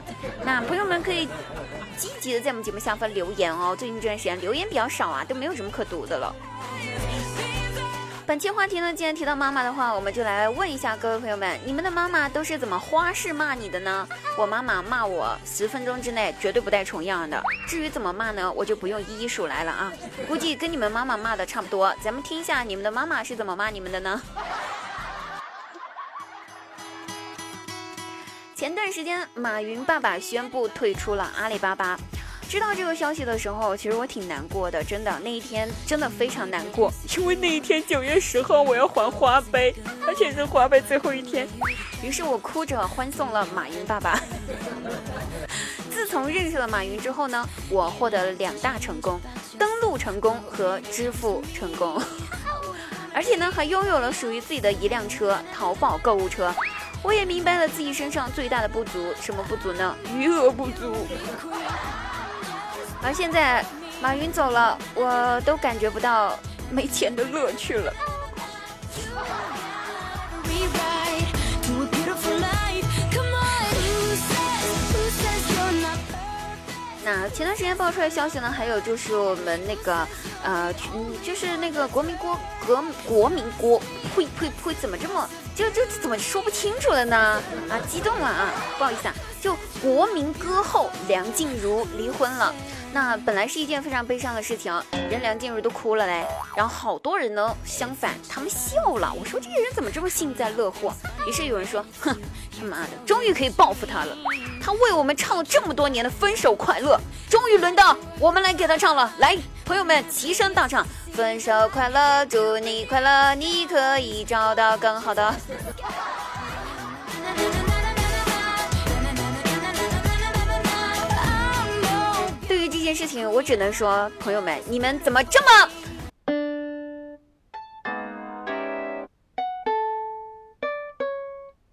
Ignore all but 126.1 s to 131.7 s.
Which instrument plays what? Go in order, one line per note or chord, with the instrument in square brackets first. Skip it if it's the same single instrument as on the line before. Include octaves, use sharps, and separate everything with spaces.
[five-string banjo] D4
[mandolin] A5
[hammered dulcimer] G#3 B3 D#4 [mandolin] A#3 [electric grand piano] A6
[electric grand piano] C#4 G4 [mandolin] C#5 D5 A#5 [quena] E5
[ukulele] F#5
A4
D5
C#5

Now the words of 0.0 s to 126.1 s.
那朋友们可以积极的在我们节目下方留言哦。最近这段时间留言比较少啊，都没有什么可读的了。本期话题呢，既然提到妈妈的话，我们就来问一下各位朋友们，你们的妈妈都是怎么花式骂你的呢？我妈妈骂我十分钟之内绝对不带重样的。至于怎么骂呢，我就不用一一数来了啊，估计跟你们妈妈骂的差不多。咱们听一下你们的妈妈是怎么骂你们的呢？前段时间，马云爸爸宣布退出了阿里巴巴。知道这个消息的时候，其实我挺难过的，真的那一天真的非常难过，因为那一天九月十号我要还花呗，而且是花呗最后一天。于是我哭着欢送了马云爸爸。自从认识了马云之后呢，我获得了两大成功：登录成功和支付成功，而且呢还拥有了属于自己的一辆车——淘宝购物车。我也明白了自己身上最大的不足，什么不足呢？余额不足。而现在，马云走了，我都感觉不到没钱的乐趣了。那前段时间爆出来消息呢，还有就是我们那个，呃，嗯，就是那个国民锅国国民锅，呸呸呸，怎么这么就就怎么说不清楚了呢？啊，激动了啊，不好意思啊，就国民歌后梁静茹离婚了。那本来是一件非常悲伤的事情，人梁静茹都哭了嘞，然后好多人呢相反，他们笑了。我说这个人怎么这么幸灾乐祸？于是有人说，哼，他妈的，终于可以报复他了。他为我们唱了这么多年的《分手快乐》，终于轮到我们来给他唱了。来，朋友们齐声到场：“分手快乐，祝你快乐，你可以找到更好的。”对于这件事情，我只能说，朋友们，你们怎么这么